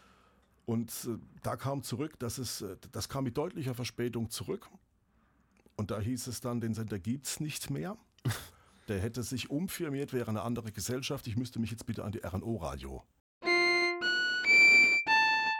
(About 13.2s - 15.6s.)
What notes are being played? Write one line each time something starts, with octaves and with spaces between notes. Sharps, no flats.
F4 C7
F#6
D7
A5